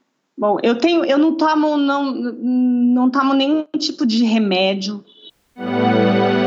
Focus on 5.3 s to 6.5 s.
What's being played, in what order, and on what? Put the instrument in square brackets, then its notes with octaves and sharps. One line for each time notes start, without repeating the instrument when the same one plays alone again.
[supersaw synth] A2 G3 B3 F#5